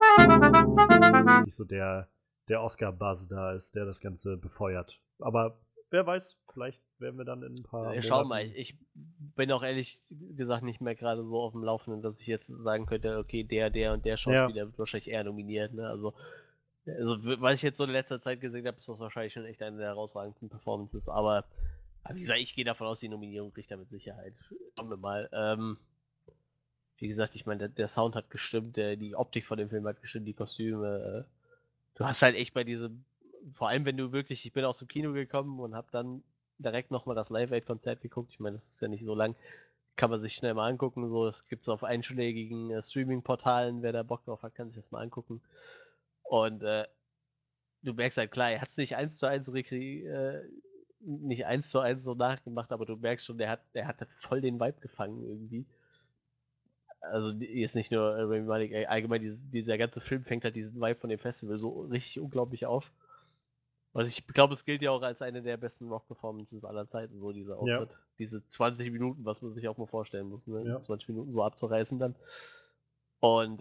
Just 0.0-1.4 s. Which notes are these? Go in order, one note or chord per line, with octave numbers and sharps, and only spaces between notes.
A4
G#4
D2 C3 G#3 F4
E4
D4
E4
G#4
A2 F3 A3 E4 F4
F4
C4
B3